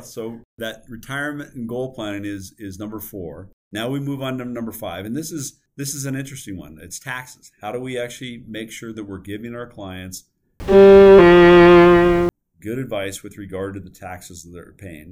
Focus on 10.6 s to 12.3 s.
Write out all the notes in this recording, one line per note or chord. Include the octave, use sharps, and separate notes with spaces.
G3
F3